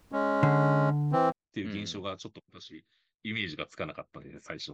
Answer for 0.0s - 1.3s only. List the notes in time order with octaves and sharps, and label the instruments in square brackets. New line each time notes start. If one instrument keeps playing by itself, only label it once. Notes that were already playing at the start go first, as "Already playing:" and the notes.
[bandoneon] G#3 C#4
[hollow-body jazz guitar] D3
[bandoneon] E3 C4